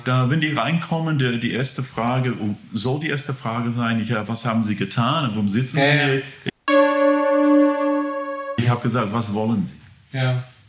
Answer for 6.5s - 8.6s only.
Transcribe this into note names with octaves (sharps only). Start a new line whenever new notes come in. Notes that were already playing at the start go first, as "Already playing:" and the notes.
D4 C#5